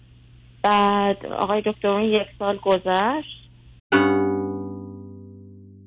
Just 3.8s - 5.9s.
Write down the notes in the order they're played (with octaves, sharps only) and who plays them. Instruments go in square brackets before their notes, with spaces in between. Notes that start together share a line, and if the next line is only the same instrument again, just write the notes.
[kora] G2 B3 C#4 F#5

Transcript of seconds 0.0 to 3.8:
بعد آقای دکتر اون یک سال گذشت.